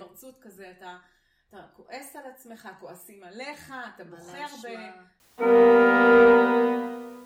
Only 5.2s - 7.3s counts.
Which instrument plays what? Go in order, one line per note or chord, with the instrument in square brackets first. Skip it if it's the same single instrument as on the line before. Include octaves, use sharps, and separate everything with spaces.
[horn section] G3 A#4 [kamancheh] A#3 B3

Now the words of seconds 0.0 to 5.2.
התפרצות כזה אתה... אתה כועס על עצמך, כועסים עליך, אתה בוכה הרבה,